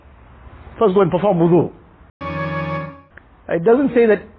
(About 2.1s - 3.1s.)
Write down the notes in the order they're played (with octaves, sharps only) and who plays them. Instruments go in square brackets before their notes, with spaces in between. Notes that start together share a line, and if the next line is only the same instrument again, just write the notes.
[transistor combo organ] F2 D#3 C#4 C#5 D5 G#5